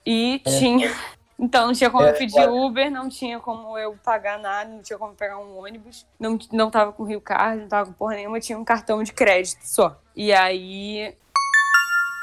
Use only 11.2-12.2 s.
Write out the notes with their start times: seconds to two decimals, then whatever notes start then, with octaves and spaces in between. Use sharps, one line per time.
11.36 C#6
11.54 A6
11.74 F6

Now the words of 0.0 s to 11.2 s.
e tinha. Então, não tinha como É, eu pedir. Uber, não tinha como eu pagar nada, não tinha como pegar um ônibus, não, não tava com Rio Card, não tava com porra nenhuma, tinha um cartão de crédito só. E aí,